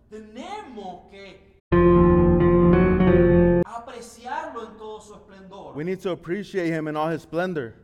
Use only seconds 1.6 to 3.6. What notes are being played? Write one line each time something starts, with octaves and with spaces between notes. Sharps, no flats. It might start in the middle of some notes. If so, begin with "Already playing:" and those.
F1 F3
D#2
F1
F1 F3
D#2
F#3
F1
F#3
F1 F3
F1